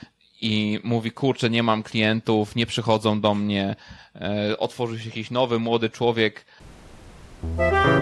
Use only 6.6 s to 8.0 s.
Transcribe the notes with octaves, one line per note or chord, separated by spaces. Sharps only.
E2
F3 E5
G4
A#2 C#3 E3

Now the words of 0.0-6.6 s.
i mówi, kurczę, nie mam klientów, nie przychodzą do mnie, e, otworzył się jakiś nowy, młody człowiek,